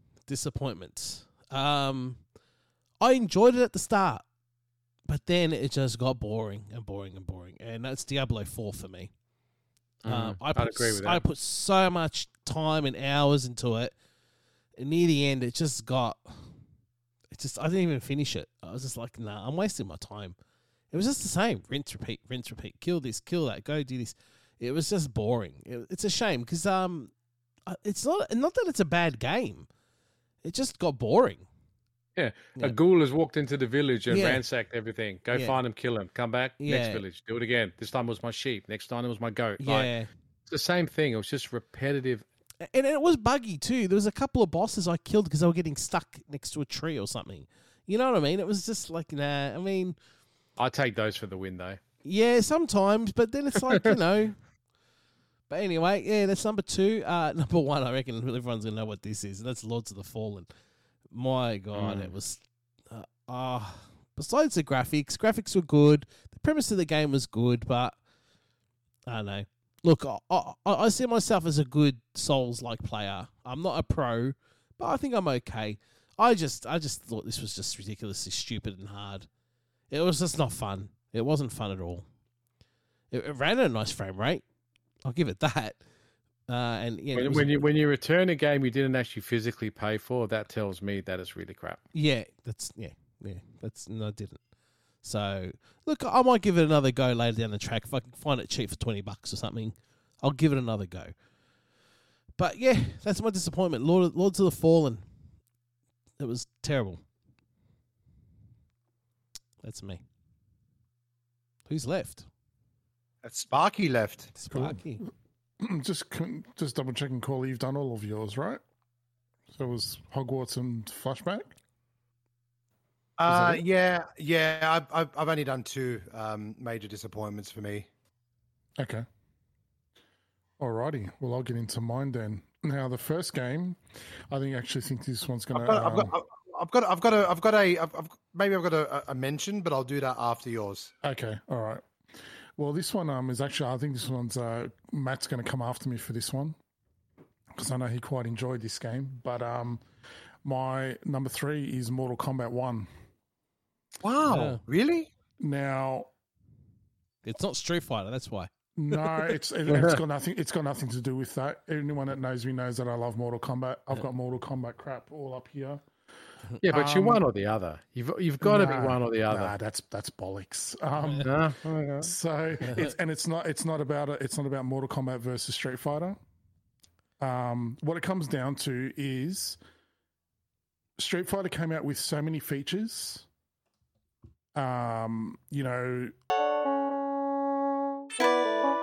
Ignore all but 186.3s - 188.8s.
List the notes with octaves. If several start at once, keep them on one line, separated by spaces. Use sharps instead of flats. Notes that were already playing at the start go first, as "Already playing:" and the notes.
Already playing: A4 C#5 F#5 C#6
D4
C#4
C#4
B3 E4 B4 D5
A3
C#4